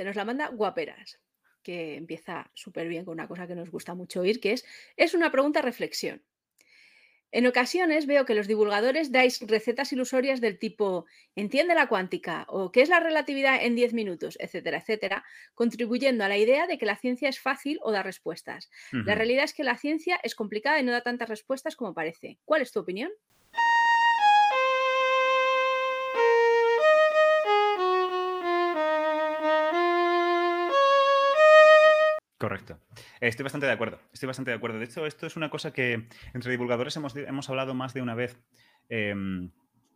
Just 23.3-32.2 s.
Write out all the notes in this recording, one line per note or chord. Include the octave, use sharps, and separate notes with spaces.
A#5
G#5
C5
A#4
D#5
D#5
G#4
F#4
F#4
F4
D#4
D#4
F4
C#5
D#5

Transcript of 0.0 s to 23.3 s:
Nos la manda Guaperas, que empieza súper bien con una cosa que nos gusta mucho oír, que es, es una pregunta reflexión. En ocasiones veo que los divulgadores dais recetas ilusorias del tipo entiende la cuántica o qué es la relatividad en 10 minutos, etcétera, etcétera, contribuyendo a la idea de que la ciencia es fácil o da respuestas. La realidad es que la ciencia es complicada y no da tantas respuestas como parece. ¿Cuál es tu opinión?